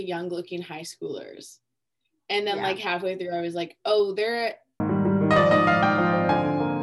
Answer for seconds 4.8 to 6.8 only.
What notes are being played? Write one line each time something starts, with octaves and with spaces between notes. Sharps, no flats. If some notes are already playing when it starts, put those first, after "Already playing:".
Already playing: G#2 D#3 A#3
G3
G3
D#3
D#5
F3 D5
G#2 D#5
F3 F5
G#2 G5
F3
C4
D3 G#5
D3
A#3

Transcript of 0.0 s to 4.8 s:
young looking high schoolers. And then yeah. like halfway through, I was like, oh, they're